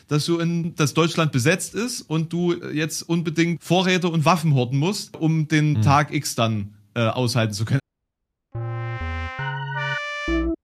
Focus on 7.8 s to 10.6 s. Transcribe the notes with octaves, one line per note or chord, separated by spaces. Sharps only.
A#2 C4
E2
C#3 A#5 F#6
D5
A#1 E4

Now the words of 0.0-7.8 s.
dass du in, dass Deutschland besetzt ist und du jetzt unbedingt Vorräte und Waffen horten musst, um den Tag X dann äh, aushalten zu können.